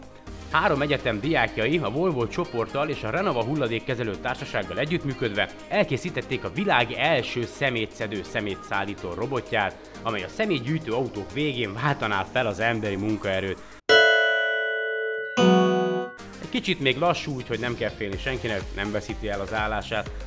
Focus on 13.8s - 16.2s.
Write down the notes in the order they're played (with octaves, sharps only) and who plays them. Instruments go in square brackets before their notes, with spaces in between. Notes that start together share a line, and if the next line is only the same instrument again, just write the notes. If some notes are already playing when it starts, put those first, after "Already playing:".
[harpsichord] E4 [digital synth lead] A4 [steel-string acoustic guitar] C#5 D5 F5 [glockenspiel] F#6 B6 F#7
[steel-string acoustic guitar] E3 F#3 G#3 [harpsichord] B3 [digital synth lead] C#6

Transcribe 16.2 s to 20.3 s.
Egy kicsit még lassú, úgyhogy nem kell félni senkinek, nem veszíti el az állását.